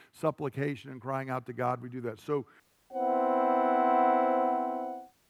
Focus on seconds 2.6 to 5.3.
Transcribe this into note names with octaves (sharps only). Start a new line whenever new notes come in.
B3 C4 E4 C5 F#5